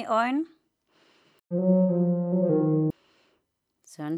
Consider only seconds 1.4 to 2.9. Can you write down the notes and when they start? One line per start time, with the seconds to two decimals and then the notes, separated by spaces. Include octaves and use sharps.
1.51 F3
1.58 F#3
1.89 F3
2.32 F#3
2.41 F3
2.49 D#3